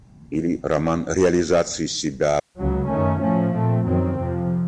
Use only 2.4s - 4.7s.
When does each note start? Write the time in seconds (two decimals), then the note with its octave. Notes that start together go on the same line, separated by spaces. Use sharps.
2.57 C#2 C#3 F#3
2.89 F#2 D#3 A3 C#4
3.22 A2 F3 A3 C#4
3.54 A#2 A3 C4
3.86 F#2 D#3 F#3 C4
4.19 F2 C3 F3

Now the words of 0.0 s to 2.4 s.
или роман реализации себя,